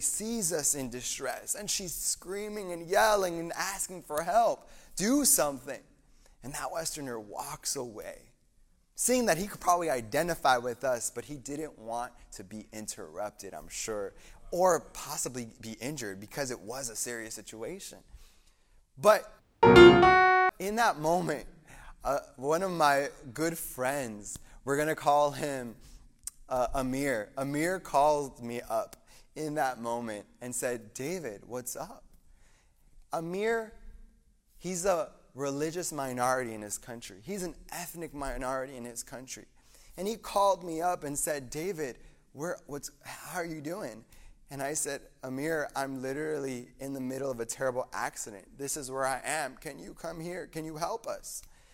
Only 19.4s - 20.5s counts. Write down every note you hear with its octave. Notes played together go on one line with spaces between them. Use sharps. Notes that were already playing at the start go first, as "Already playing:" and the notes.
C#2 B2 F#3 A#4
F4
F4
F#4